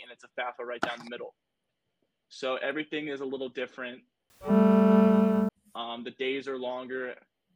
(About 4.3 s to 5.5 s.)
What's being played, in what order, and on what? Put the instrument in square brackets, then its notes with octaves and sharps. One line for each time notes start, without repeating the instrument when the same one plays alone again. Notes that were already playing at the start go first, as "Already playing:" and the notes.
[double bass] G3 A3